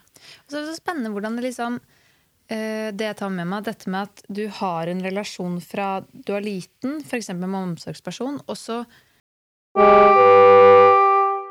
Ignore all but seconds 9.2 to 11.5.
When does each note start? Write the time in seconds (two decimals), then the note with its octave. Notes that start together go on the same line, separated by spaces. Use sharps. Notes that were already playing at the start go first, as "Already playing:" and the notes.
9.77 G#3 G4
10.18 B4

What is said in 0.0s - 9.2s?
Og så er det så spennende hvordan det liksom eh, Det jeg tar med meg, dette med at du har en relasjon fra du er liten, f.eks. med en omsorgsperson, og så